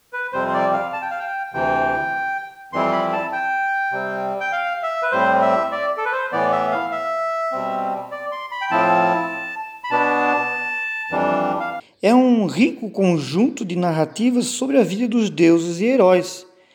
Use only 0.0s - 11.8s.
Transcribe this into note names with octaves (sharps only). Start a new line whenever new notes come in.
B4
F2 C3 G3 C4 C5
C5
D5
F5
A5
G5
F5
G5
D2 C3 E3 G5
F2 E3 G3 C4 E4 C6
B5
A5
G5
C3 G3 C4
G5
F5
E5
B4
A2 G3 C4 C5
E5
D5
A4
B4
C5
A2 E3 B3 D5
E5
F5
E5
B2 G3 C4
D5
C6
B5
G5
A2 F3 C4 E4 A5
B5
B2 B3 D4 A5
F2 E3 G3 D4
F5